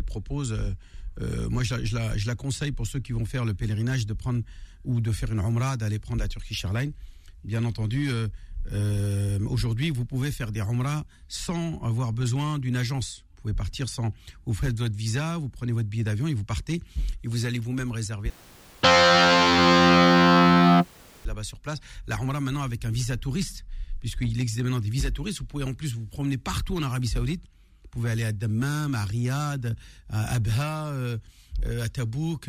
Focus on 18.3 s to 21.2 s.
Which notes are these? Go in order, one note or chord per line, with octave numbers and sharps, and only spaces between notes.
F3 C4